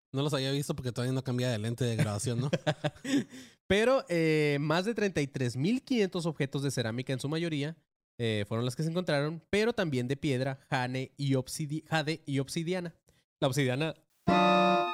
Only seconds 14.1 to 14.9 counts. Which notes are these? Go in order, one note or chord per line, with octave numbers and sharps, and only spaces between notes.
D#3 E3 F#3 D4 F4 A5 D#6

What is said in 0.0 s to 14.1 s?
No los había visto porque todavía no cambia de lente de grabación, ¿no? Pero eh, más de 33.500 objetos de cerámica en su mayoría eh, fueron las que se encontraron, pero también de piedra, jane y jade y obsidiana. La obsidiana